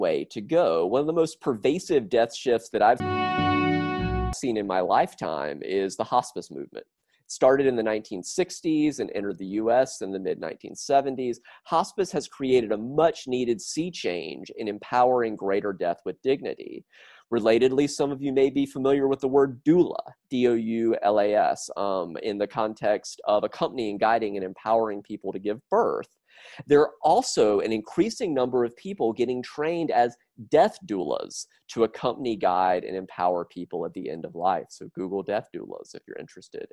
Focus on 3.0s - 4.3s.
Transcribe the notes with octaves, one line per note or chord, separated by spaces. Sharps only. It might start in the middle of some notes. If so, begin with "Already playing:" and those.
Already playing: G2 E3 A3 D4 F#4
G2 E3 A3 D4
B1 A2 F3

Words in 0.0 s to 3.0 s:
way to go. One of the most pervasive death shifts that I've